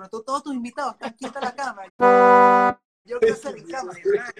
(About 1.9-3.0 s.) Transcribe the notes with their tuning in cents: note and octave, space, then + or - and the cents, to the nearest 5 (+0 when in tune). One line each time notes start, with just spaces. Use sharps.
G3 -5 B3 +0 B4 +0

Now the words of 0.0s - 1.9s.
¿no? Todos tus invitados están aquí está la cámara.